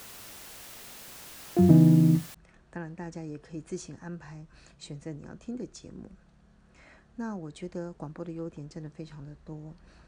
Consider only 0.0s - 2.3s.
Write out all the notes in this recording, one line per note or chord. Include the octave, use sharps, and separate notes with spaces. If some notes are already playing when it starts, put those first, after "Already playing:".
F#2 F#3 F4
C#3 E3 B3 D#4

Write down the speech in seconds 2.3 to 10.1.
当然大家也可以自行安排选择你要听的节目。那我觉得广播的优点真的非常的多，